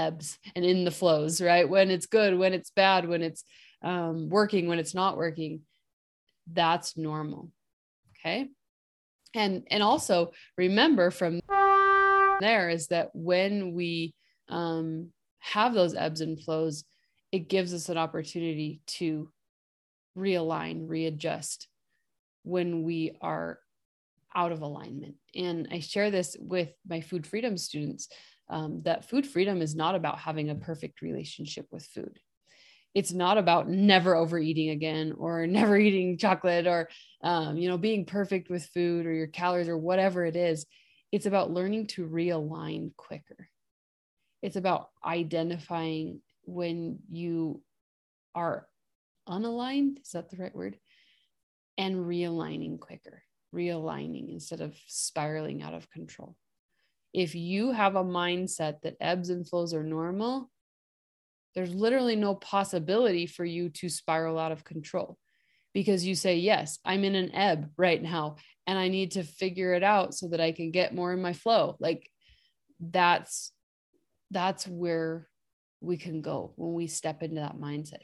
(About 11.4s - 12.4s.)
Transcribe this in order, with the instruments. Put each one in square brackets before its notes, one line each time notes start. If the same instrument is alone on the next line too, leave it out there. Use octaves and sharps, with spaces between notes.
[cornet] G4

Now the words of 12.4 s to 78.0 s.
there is that when we um, have those ebbs and flows it gives us an opportunity to realign readjust when we are out of alignment. And i share this with my food freedom students um, that food freedom is not about having a perfect relationship with food. It's not about never overeating again or never eating chocolate or um, you know being perfect with food or your calories or whatever it is. It's about learning to realign quicker. It's about identifying when you are unaligned is that the right word and realigning quicker realigning instead of spiraling out of control if you have a mindset that ebbs and flows are normal there's literally no possibility for you to spiral out of control because you say, Yes, I'm in an ebb right now and I need to figure it out so that I can get more in my flow. Like that's that's where we can go when we step into that mindset